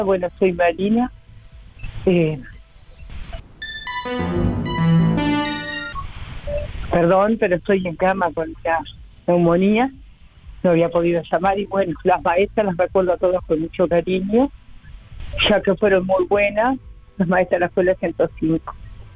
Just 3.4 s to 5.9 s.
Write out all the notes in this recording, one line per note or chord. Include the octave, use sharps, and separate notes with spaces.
A6
B5
B3
F2
G1
A#1
B5
E3
A1
D4
A#6
F6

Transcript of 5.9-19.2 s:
Perdón, pero estoy en cama con la neumonía. No había podido llamar y bueno, las maestras las recuerdo a todas con mucho cariño, ya que fueron muy buenas, las maestras de la escuela 105.